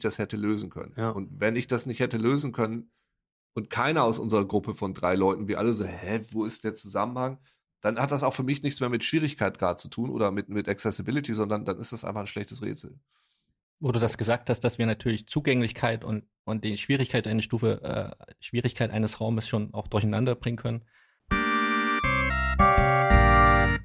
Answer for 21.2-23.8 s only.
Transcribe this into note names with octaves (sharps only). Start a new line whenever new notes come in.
A3 A#3 D4 G4 D6
C2 C4 C5 C#5
E5 F5 A#5
C3 G4 C#5 D5 F5
C3
A#1 G2 D3 A#3 A#4